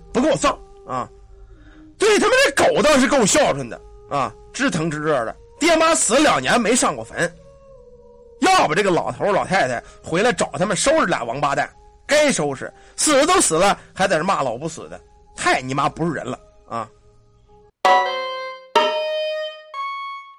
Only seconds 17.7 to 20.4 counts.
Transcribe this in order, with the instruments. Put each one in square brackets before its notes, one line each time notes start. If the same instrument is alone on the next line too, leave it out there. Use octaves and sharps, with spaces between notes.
[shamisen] F#3 [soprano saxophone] B5
[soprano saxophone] C5
[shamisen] A4 A#5 B5 [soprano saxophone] D#5
[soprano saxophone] C#6